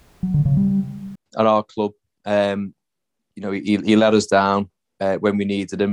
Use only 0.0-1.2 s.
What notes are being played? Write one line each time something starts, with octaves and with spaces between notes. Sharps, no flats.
F#3
D3
C#3
G3